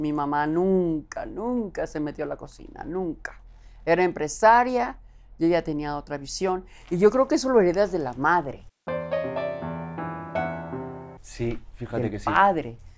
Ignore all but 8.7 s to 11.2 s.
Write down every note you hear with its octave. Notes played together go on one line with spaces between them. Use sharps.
E2 C5 D5
C#5 D#5
C3
D5 E5
E2
E3
E2 E5 F#5
C3